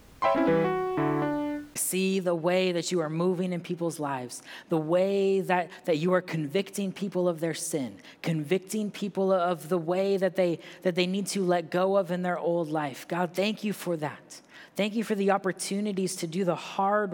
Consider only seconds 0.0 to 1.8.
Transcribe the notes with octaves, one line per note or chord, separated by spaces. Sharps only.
C#5 E5 G5 B5 C6
C4 C#4 E4
E3 G3 B4
F#4
D3 E4 F#4
D4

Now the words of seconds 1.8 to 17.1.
see the way that you are moving in people's lives, the way that, that you are convicting people of their sin, convicting people of the way that they, that they need to let go of in their old life. God, thank you for that. Thank you for the opportunities to do the hard